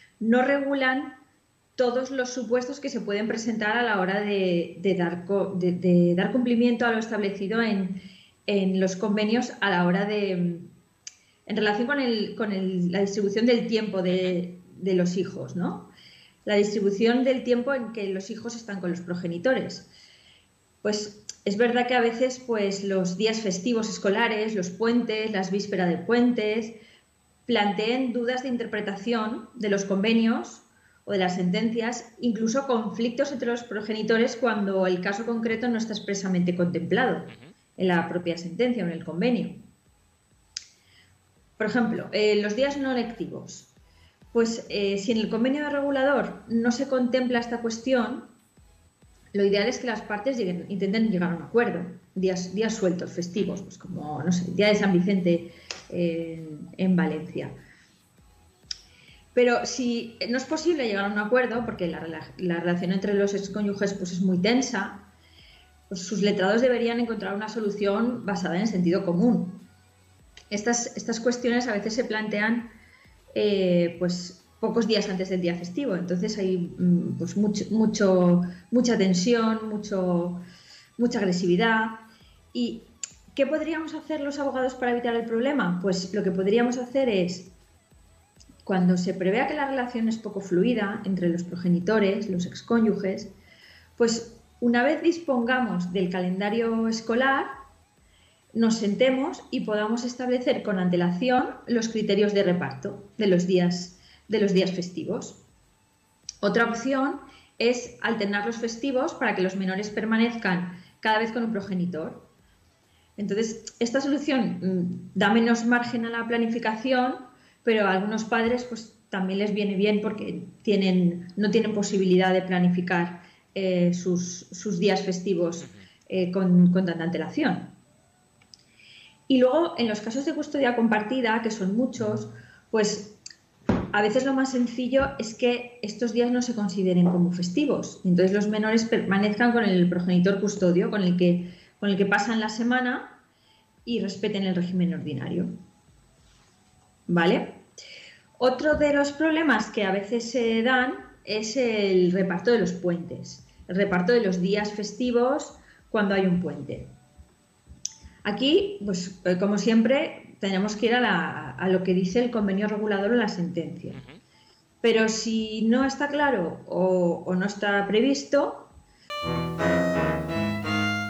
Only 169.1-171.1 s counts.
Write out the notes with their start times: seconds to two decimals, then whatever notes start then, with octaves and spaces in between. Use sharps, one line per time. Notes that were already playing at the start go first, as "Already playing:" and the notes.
Already playing: D5
169.23 E2 B2
169.58 F2 C#3 E3 D#5
169.94 D#2 C#3 E3
170.29 G#2 E3 E5
170.64 G#2 D#3 F5